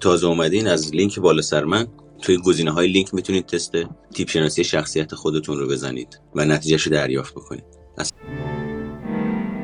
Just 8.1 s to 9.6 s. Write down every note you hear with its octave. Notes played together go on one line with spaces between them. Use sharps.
D2 C3 A4
D#3 F3 G3 A3 B3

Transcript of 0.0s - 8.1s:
تازه اومدین از لینک بالا سر من توی گزینه های لینک می‌تونید تست تیپ شناسی شخصیت خودتون رو بزنید و نتیجهش رو دریافت بکنید. از